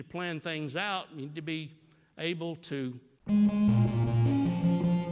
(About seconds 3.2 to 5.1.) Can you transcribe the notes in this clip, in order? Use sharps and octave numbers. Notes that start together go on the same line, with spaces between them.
G#3
G#3
A#2
A#2
A#2
C#4
F3
F3
F3